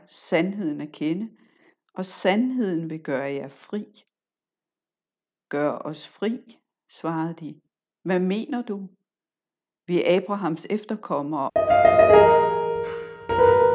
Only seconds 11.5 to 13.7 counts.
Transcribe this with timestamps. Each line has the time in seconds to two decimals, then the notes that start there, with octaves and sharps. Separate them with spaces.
11.56 D#5
11.70 F5
11.85 D#5
11.99 D#5
12.10 G#4
12.14 A#4
13.29 A#4
13.38 B4
13.48 A#4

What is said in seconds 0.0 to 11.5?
sandheden at kende, og sandheden vil gøre jer fri. Gør os fri, svarede de. Hvad mener du? Vi er Abrahams efterkommere